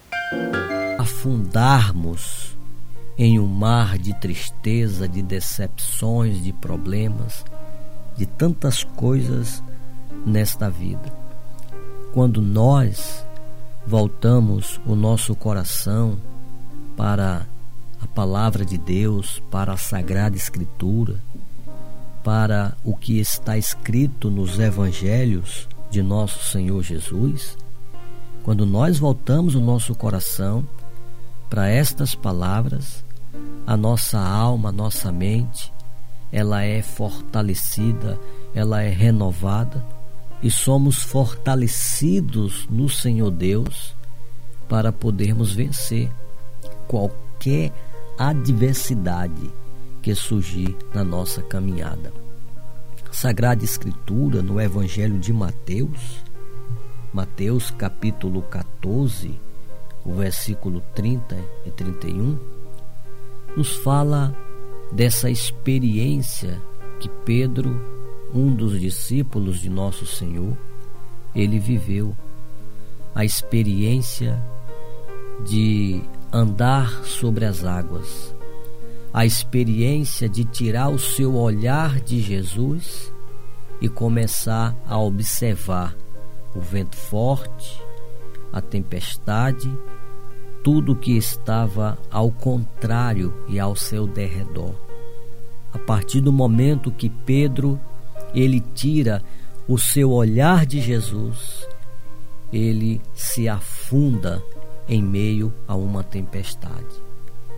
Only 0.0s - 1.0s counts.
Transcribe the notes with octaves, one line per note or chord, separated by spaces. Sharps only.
F5 G6 D7
E3 F3 A#3 C#4
F#2 G4 F6 G#6
G2 E5 C7